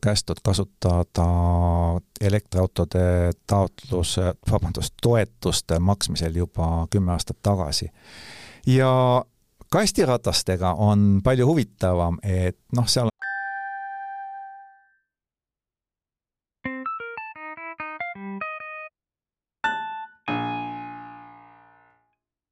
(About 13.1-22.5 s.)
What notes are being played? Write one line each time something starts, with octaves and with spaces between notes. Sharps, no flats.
G5 G6 A6
C4
E6
A#4
A5
D#4
E4
D#4
F5
G3
D#5
D#5
A5 F#6
A#1 G#5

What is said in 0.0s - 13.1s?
kästud kasutada elektriautode taotluse, vabandust, toetuste maksmisel juba kümme aastat tagasi. ja kastiratastega on palju huvitavam, et noh, seal